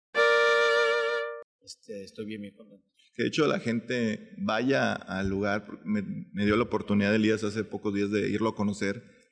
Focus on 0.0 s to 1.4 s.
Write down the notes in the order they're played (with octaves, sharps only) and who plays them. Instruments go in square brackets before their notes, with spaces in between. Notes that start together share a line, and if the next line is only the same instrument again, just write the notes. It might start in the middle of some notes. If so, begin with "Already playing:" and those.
[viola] A#4 D5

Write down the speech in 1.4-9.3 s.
este, estoy bien, bien contento. De hecho la gente vaya al lugar, me, me dio la oportunidad, Elías, hace pocos días de irlo a conocer.